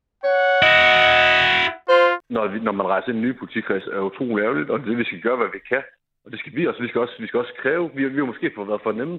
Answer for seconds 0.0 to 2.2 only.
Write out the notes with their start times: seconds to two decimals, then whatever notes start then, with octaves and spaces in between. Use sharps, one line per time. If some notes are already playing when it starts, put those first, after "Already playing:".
0.24 C#5 F#5
0.62 E4 F#4 D#5
1.89 F4 C5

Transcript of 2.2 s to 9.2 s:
når, vi, når man rejser ind i en ny politikreds, er utrolig ærgerligt, og det er det, vi skal gøre, hvad vi kan. Og det skal vi også. Vi skal også, vi skal også kræve, vi, vi har måske fået været for nemme